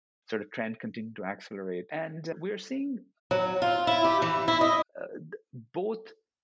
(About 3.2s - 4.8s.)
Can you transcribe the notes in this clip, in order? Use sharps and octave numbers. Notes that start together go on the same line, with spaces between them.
F#3
F4
E4
G4
E3
E4
D#5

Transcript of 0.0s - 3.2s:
sort of trend continue to accelerate. And we're seeing